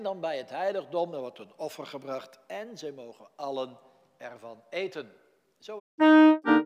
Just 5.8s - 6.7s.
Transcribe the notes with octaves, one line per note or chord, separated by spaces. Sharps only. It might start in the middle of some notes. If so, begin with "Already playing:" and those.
D#4
D3 A#3 D4 D#4 G4 A#4